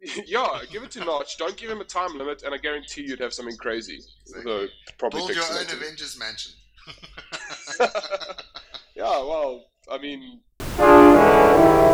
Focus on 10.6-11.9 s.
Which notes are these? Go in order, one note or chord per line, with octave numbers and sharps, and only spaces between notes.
D4 F4 G#4
G2 D3 E3 G#3 C#4 B4
G#2 D#3 G3 G#3 E4